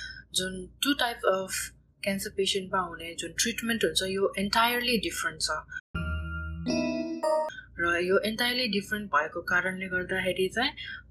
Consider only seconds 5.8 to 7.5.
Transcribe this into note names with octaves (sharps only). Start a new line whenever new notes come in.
D#2 E3 F6
B3 D#4 E4
D5 D#5 A#5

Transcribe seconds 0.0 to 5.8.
जुन टु टाइप अफ क्यान्सर पेसेन्टमा हुने जुन ट्रिटमेन्ट हुन्छ यो एन्टायरली डिफ्रेन्ट छ।